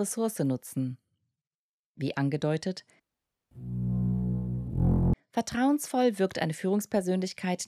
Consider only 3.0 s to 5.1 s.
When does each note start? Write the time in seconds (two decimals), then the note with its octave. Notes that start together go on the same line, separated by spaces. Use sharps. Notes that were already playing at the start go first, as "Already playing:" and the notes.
3.55 B1
4.73 F1